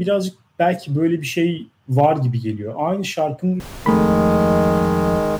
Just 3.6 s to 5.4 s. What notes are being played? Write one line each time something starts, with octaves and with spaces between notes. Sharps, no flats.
F2 D#3 G#3 A3 B5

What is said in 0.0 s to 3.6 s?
birazcık belki böyle bir şey var gibi geliyor. Aynı şarkının